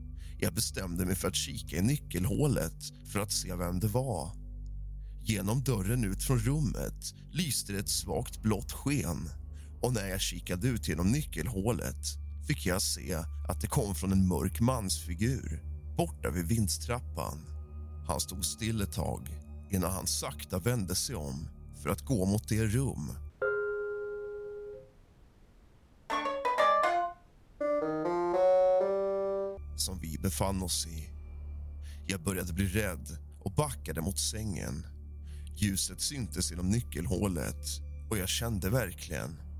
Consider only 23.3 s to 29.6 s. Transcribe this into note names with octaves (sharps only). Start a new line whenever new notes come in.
G#4 C5 F6
A3 D4 C#6
C#5
B4
G#3 D5
F4 F#5
D4
D#3
F3
F#3
G3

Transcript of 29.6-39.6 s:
som vi befann oss i. Jag började bli rädd och backade mot sängen. Ljuset syntes genom nyckelhålet och jag kände verkligen